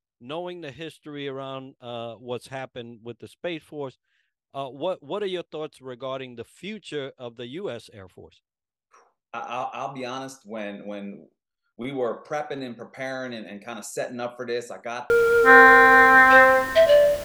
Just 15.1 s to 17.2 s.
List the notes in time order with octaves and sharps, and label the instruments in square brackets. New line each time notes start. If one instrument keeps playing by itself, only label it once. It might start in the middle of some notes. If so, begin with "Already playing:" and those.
Already playing: [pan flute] A#4
[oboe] C4
[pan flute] C5
E5
D5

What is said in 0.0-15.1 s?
knowing the history around uh, what's happened with the Space Force? Uh, what What are your thoughts regarding the future of the U.S. Air Force? I'll, I'll be honest. When when we were prepping and preparing and, and kind of setting up for this, I got